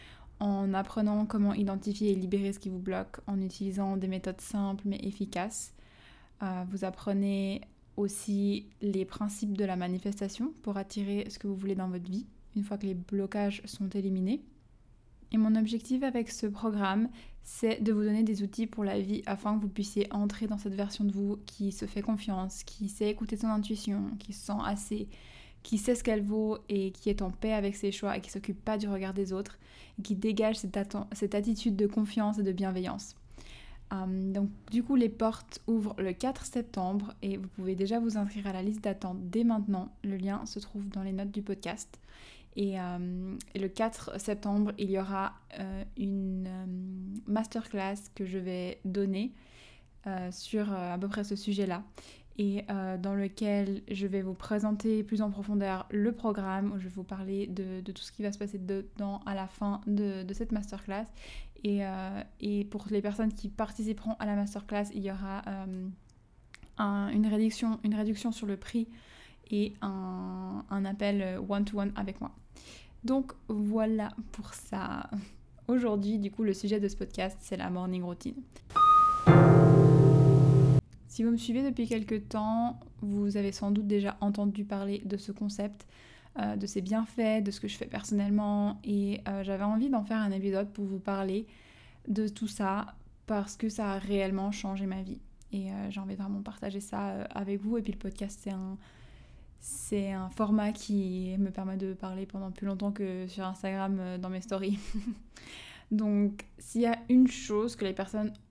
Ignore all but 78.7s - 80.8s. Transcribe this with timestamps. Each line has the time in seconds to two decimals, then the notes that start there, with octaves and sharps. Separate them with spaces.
78.76 D#6
79.26 D#1 A1 C3 F4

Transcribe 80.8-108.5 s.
Si vous me suivez depuis quelques temps, vous avez sans doute déjà entendu parler de ce concept, euh, de ses bienfaits, de ce que je fais personnellement, et euh, j'avais envie d'en faire un épisode pour vous parler de tout ça, parce que ça a réellement changé ma vie. Et euh, j'ai envie de vraiment partager ça avec vous, et puis le podcast c'est un... C'est un format qui me permet de parler pendant plus longtemps que sur Instagram dans mes stories. Donc, s'il y a une chose que les personnes